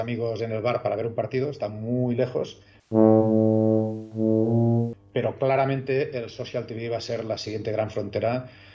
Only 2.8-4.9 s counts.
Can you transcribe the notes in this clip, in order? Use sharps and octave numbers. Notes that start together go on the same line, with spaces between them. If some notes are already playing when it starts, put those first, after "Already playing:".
A2
A2
A2
A#2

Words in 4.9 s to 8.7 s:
pero claramente el social TV va a ser la siguiente gran frontera